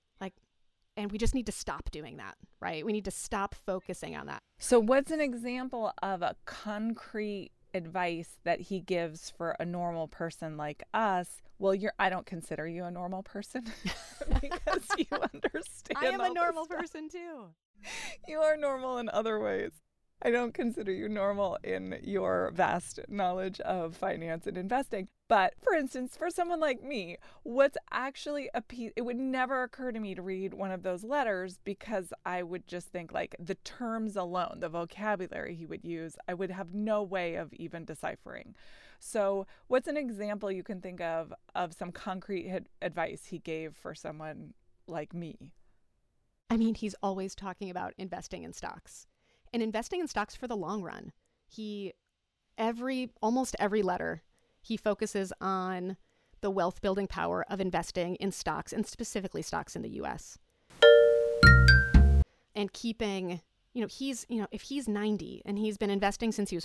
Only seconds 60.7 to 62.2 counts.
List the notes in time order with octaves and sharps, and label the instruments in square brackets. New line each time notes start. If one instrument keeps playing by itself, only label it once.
[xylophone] A#4 D5
[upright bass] B1 [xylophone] F6 A#6
[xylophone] G6
[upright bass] C#2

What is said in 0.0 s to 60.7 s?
Like and we just need to stop doing that, right? We need to stop focusing on that. So, what's an example of a concrete advice that he gives for a normal person like us? Well, you're I don't consider you a normal person because you understand. I am a normal person too. You are normal in other ways. I don't consider you normal in your vast knowledge of finance and investing. But for instance, for someone like me, what's actually a piece, it would never occur to me to read one of those letters because I would just think like the terms alone, the vocabulary he would use, I would have no way of even deciphering. So, what's an example you can think of of some concrete advice he gave for someone like me? I mean, he's always talking about investing in stocks and investing in stocks for the long run. He, every, almost every letter, he focuses on the wealth building power of investing in stocks and specifically stocks in the US